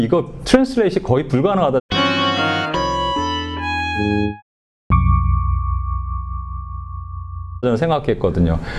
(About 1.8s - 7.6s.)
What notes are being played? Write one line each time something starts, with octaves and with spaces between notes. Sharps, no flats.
G2 E3 F3 C4 C#4 F#4
D#3 F5
C2 F3 C#5 B5
E2 D4 A4
G#5
G#2
B1 F2 C#6 D6